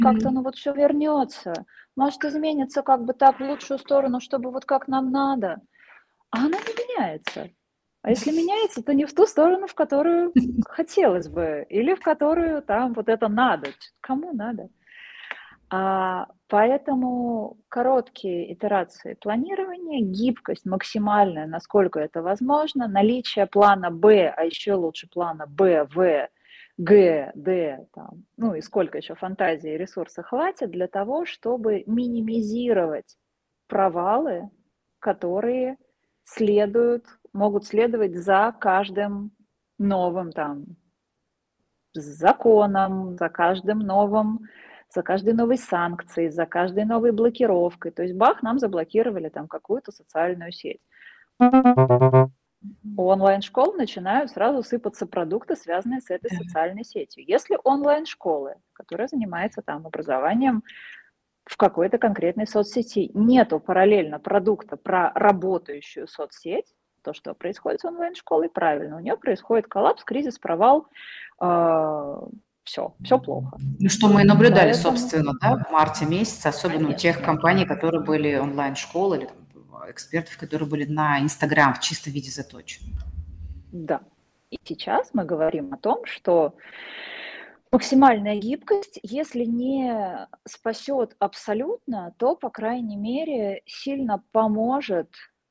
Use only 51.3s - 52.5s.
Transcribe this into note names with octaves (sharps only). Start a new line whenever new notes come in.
B3
C4
B3
C3
B2
C3
C3